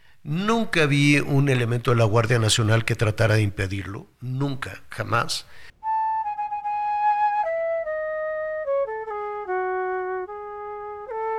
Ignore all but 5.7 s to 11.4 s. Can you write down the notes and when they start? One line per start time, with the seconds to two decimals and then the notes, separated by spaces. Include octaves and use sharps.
5.83 A5
6.24 G#5
6.37 G#5
6.50 G#5
6.63 G#5
7.44 E5
7.85 D#5
8.65 C#5
8.86 A4
9.05 A4
9.10 G#4
9.46 F#4
10.26 G#4
11.07 C5
11.10 A4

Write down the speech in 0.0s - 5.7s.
nunca vi un elemento de la Guardia Nacional que tratara de impedirlo, nunca, jamás.